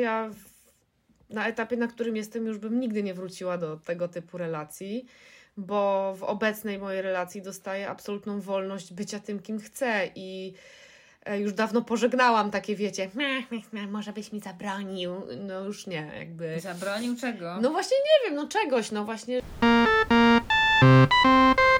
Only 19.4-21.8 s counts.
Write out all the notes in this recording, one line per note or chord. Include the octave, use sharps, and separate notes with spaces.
A#3
A4
A#3
A5
C3
B5
C4
C5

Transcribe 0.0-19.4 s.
ja na etapie, na którym jestem, już bym nigdy nie wróciła do tego typu relacji, bo w obecnej mojej relacji dostaję absolutną wolność bycia tym, kim chcę i już dawno pożegnałam takie, wiecie, może byś mi zabronił. No już nie, jakby. Zabronił czego? No właśnie nie wiem, no czegoś, no właśnie,